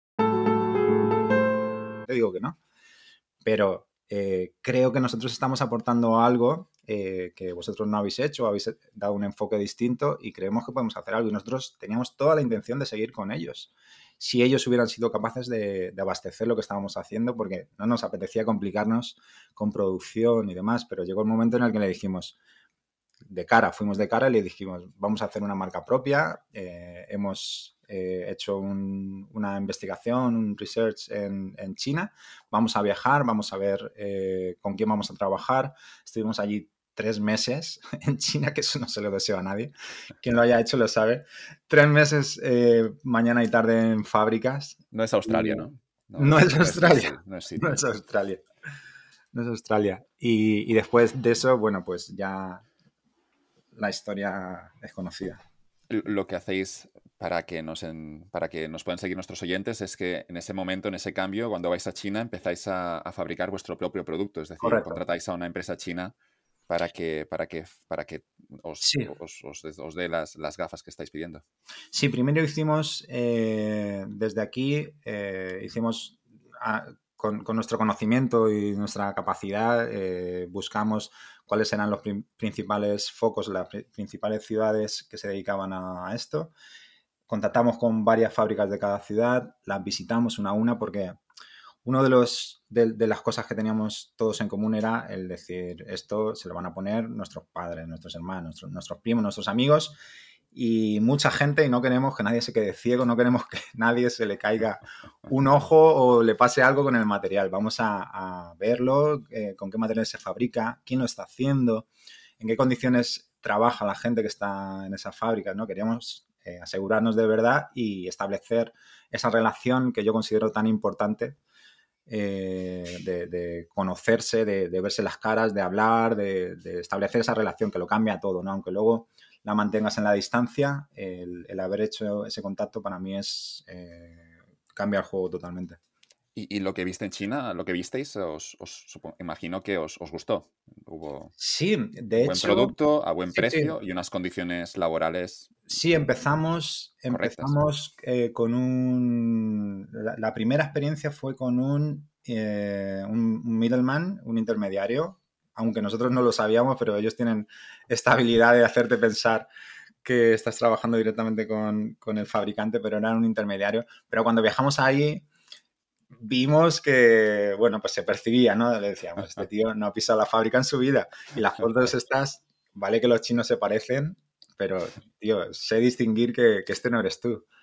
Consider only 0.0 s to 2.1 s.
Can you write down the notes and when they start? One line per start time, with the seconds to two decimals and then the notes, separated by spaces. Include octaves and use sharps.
0.19 A2 A4
0.32 F#3
0.46 A2 A4
0.61 F#3
0.74 F#3 G#4
0.88 A2
1.03 A2
1.11 A4
1.17 A3
1.30 A2 C5